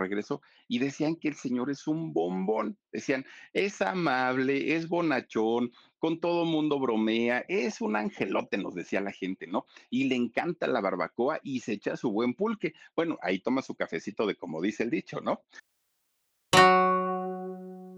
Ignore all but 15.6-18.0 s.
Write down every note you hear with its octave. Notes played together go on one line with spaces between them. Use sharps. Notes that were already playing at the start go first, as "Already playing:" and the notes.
F#3 F#4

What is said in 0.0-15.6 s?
regresó y decían que el señor es un bombón, decían, es amable, es bonachón, con todo mundo bromea, es un angelote, nos decía la gente, ¿no? Y le encanta la barbacoa y se echa su buen pulque. Bueno, ahí toma su cafecito de como dice el dicho, ¿no?